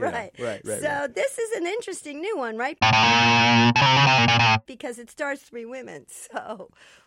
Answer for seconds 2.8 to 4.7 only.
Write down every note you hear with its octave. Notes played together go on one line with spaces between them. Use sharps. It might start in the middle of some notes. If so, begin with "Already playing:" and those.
A2
A2
A#2
B2
C#3
C3
C#3
C3
A#2
A#2
A#2
A2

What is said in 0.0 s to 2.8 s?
right, Right, right, So right. this is an interesting new one, right?